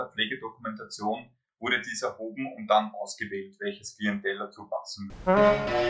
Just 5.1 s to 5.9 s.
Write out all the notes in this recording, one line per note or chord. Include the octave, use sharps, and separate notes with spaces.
F#3
C#3 G#3
A#2